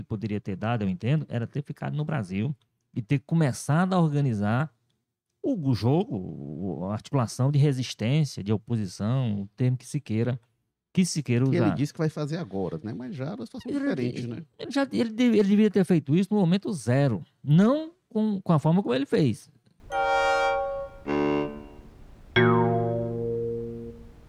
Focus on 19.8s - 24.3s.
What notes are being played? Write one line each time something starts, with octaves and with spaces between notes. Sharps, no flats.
D#4 F#4 A#4 C#5 G5
D2
A#2 E3 A#3 F#4